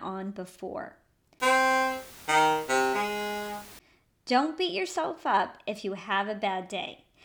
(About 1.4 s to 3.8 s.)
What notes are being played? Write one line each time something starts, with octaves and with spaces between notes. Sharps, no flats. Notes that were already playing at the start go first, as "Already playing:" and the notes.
C4
D#3
C3
G#3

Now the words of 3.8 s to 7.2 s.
Don't beat yourself up if you have a bad day.